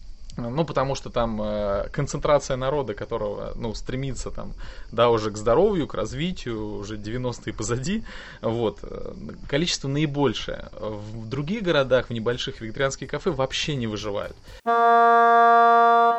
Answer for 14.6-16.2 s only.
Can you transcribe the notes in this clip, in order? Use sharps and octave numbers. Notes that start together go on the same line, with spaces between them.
A#3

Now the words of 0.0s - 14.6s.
ну, потому что там э, концентрация народа, которого, ну, стремится там, да, уже к здоровью, к развитию, уже 90-е позади, вот, э, количество наибольшее. В других городах, в небольших вегетарианские кафе вообще не выживают.